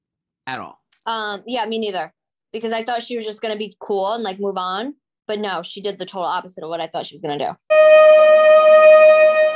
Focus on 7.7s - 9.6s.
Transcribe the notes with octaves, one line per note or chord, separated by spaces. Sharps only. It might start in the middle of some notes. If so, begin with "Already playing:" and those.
Already playing: D#5
D#5